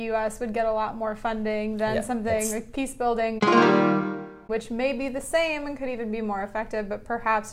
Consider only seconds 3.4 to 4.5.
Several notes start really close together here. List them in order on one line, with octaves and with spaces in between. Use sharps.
G#3 F4 A#3 D#3 G3